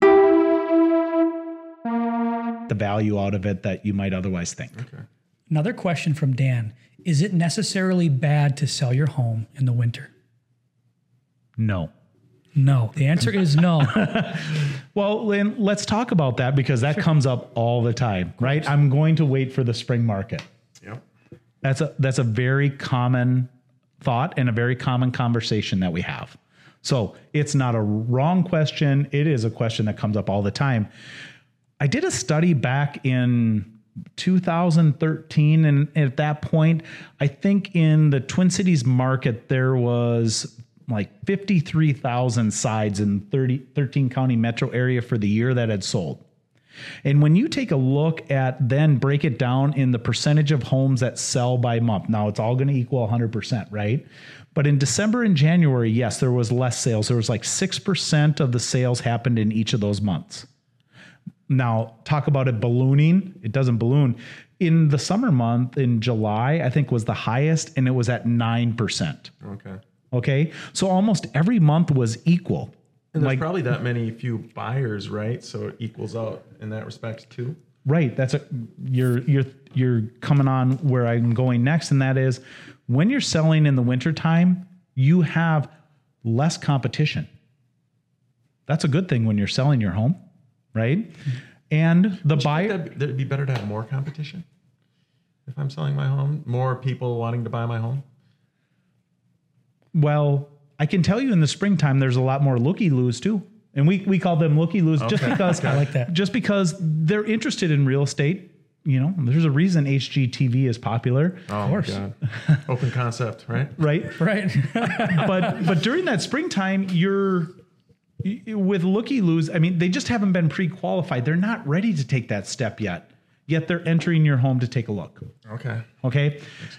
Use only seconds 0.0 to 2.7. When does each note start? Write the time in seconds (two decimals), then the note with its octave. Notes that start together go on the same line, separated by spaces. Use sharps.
0.02 E4 G4
1.85 A#3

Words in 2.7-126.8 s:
the value out of it that you might otherwise think. Okay. Another question from Dan Is it necessarily bad to sell your home in the winter? No. No. The answer is no. Well, then let's talk about that because that comes up all the time, right? I'm going to wait for the spring market. Yep. That's a that's a very common thought and a very common conversation that we have. So it's not a wrong question. It is a question that comes up all the time. I did a study back in 2013 and at that point i think in the twin cities market there was like 53000 sides in 30, 13 county metro area for the year that had sold and when you take a look at then break it down in the percentage of homes that sell by month, now it's all going to equal 100%, right? But in December and January, yes, there was less sales. There was like 6% of the sales happened in each of those months. Now, talk about it ballooning. It doesn't balloon. In the summer month, in July, I think was the highest, and it was at 9%. Okay. Okay. So almost every month was equal. And there's Like- probably that many few buyers, right? So it equals out in that respect too. Right. That's a you're you're you're coming on where I'm going next, and that is when you're selling in the wintertime, you have less competition. That's a good thing when you're selling your home, right? And the buyer That'd, that'd be better to have more competition if I'm selling my home, more people wanting to buy my home. well, I can tell you in the springtime there's a lot more looky loos too. And we, we call them looky loos just Okay. because I like that. just because they're interested in real estate. You know, there's a reason HGTV is popular. Oh course. my god, open concept, right? Right. Right. but but during that springtime, you're with looky loos. I mean, they just haven't been pre-qualified. They're not ready to take that step yet. Yet they're entering your home to take a look. Okay, Okay, makes